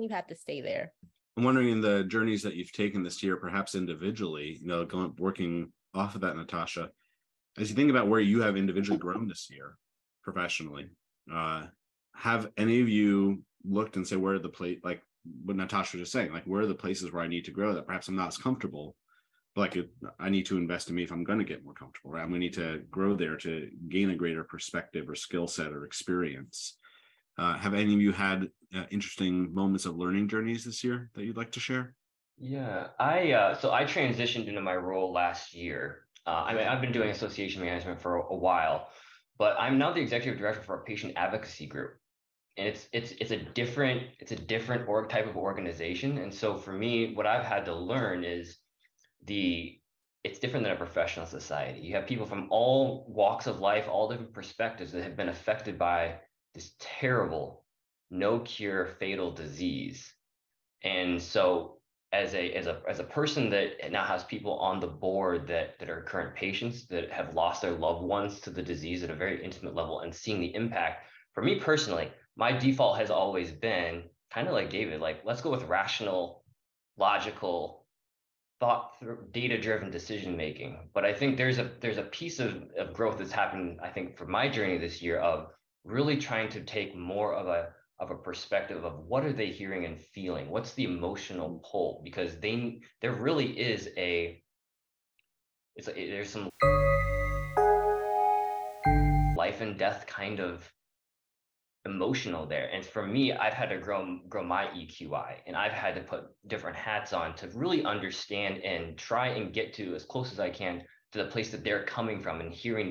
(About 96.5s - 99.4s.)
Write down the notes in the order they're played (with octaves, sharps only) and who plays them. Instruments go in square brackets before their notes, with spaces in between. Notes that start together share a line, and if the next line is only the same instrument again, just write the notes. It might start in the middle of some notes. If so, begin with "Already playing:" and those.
[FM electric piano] G1 D3 C#5 D#6 B6 C7
G#4 D#5 F#5 G#5
G#1 D3 G5 C7